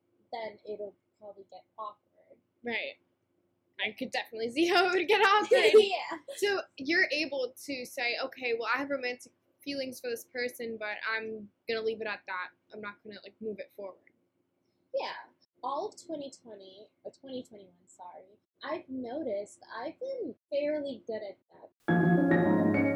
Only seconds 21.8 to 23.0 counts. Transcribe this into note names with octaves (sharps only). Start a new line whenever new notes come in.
F3 G#6
F3
C#4
F3 A#6
G#2
G#2
C#4 C#7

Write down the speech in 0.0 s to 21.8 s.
then it'll probably get awkward. Right. I could definitely see how it would get awkward. yeah. so you're able to say, okay, well, I have romantic feelings for this person, but I'm gonna leave it at that. I'm not gonna like move it forward. Yeah. All of 2020, or 2021, sorry, I've noticed I've been fairly good at that.